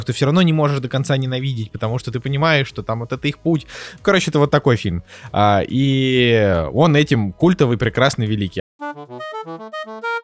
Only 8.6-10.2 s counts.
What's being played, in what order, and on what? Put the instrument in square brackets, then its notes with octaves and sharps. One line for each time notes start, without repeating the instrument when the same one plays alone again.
[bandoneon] D4
D3
B2
D#5
A4
E3
A3
D#5
A3
A#4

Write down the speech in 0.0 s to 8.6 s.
ты все равно не можешь до конца ненавидеть, потому что ты понимаешь, что там вот это их путь. Короче, это вот такой фильм. А, и он этим культовый, прекрасный, великий.